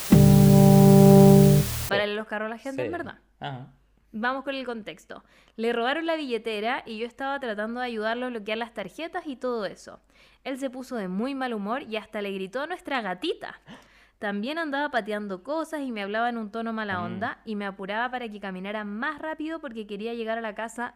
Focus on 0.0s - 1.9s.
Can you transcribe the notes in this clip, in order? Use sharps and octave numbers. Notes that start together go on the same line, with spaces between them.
D#1 D3 G3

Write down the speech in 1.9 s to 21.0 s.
pararle los carros a la gente, Sí. en verdad. Ajá. Vamos con el contexto. Le robaron la billetera y yo estaba tratando de ayudarlo a bloquear las tarjetas y todo eso. Él se puso de muy mal humor y hasta le gritó a nuestra gatita. También andaba pateando cosas y me hablaba en un tono mala Mm. onda y me apuraba para que caminara más rápido porque quería llegar a la casa